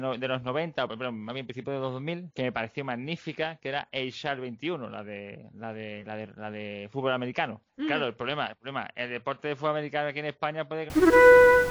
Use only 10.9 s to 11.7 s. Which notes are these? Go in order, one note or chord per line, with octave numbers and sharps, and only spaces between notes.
D#4
F#4
E4
B4